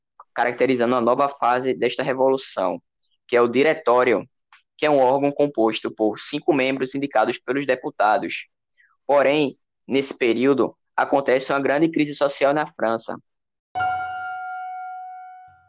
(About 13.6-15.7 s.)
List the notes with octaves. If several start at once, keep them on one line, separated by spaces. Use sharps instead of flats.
F#5 F6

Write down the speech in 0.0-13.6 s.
caracterizando uma nova fase desta revolução, que é o Diretório, que é um órgão composto por cinco membros indicados pelos deputados. Porém, nesse período, acontece uma grande crise social na França,